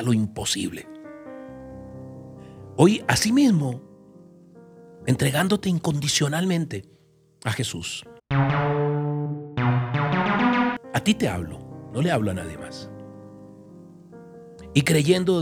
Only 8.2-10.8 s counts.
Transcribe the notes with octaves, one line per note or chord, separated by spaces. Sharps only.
C#3
D3
B2
D3
F#3
G#3
B3
B3